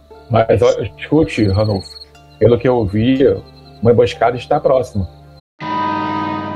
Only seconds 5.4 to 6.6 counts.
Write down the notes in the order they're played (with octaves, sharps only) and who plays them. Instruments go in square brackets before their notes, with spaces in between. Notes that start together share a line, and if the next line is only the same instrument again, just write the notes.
[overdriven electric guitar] G2 D#3 [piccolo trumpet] D#4 [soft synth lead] B5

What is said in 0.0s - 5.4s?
Mas ó, escute, Ranulfo. Pelo que eu ouvi, uma emboscada está próxima